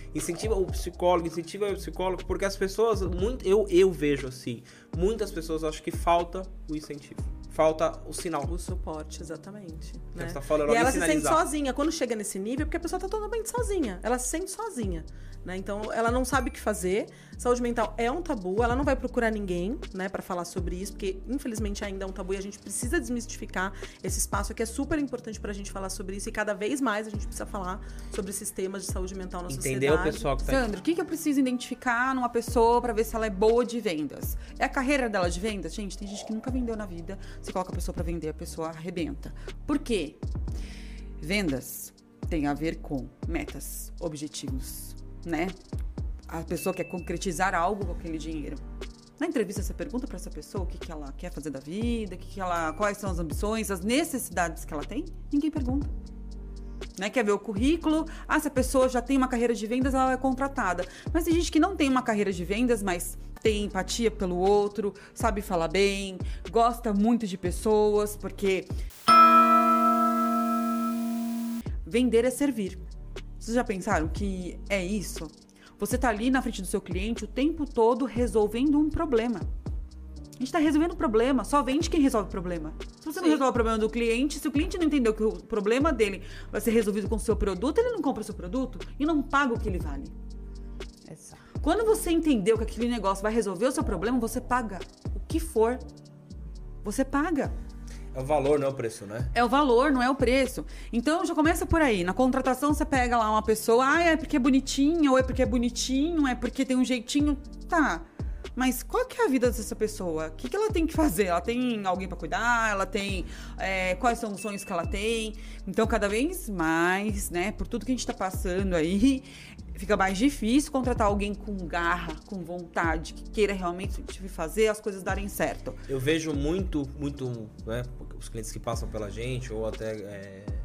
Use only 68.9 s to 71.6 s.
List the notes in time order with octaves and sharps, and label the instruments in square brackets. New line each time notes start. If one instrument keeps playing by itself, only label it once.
[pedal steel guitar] A#3 E4 F4 [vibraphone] E6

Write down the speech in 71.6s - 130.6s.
vender é servir. Vocês já pensaram que é isso? Você tá ali na frente do seu cliente o tempo todo resolvendo um problema. A gente tá resolvendo problema, só vende quem resolve problema. Se você não resolve o problema do cliente, se o cliente não entendeu que o problema dele vai ser resolvido com o seu produto, ele não compra o seu produto e não paga o que ele vale. Exato. Quando você entendeu que aquele negócio vai resolver o seu problema, você paga o que for. Você paga. É o valor, não é o preço, né? É o valor, não é o preço. Então já começa por aí. Na contratação você pega lá uma pessoa, ah, é porque é bonitinho, ou é porque é bonitinho, é porque tem um jeitinho. Tá. Mas qual que é a vida dessa pessoa? O que, que ela tem que fazer? Ela tem alguém pra cuidar? Ela tem. é, quais são os sonhos que ela tem? Então, cada vez mais, né, por tudo que a gente tá passando aí, fica mais difícil contratar alguém com garra, com vontade, que queira realmente fazer as coisas darem certo. Eu vejo muito, muito, né, os clientes que passam pela gente, ou até é,